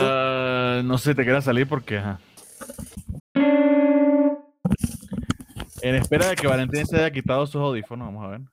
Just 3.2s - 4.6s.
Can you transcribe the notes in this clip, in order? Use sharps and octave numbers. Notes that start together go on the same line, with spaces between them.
C#4 D4